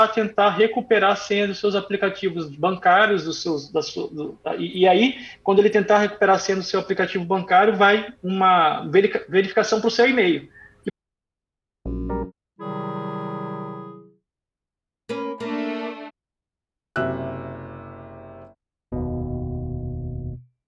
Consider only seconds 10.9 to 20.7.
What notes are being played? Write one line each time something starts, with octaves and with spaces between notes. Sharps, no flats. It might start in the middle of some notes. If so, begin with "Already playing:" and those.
A#1 F#2
G3 A#4 D5
C3 D#3 F#3 G3 E4 G#4
A#3 C#4 B4
A3 A#3 D4
F#1 C3 E5 E6 F#6
F1 D#2 B2